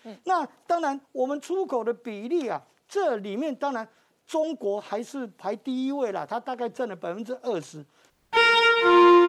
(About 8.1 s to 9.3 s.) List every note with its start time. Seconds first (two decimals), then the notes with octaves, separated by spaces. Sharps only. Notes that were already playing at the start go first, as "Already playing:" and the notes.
8.34 A#4
8.82 F4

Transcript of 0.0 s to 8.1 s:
那当然，我们出口的比例啊，这里面当然中国还是排第一位啦，它大概占了百分之二十，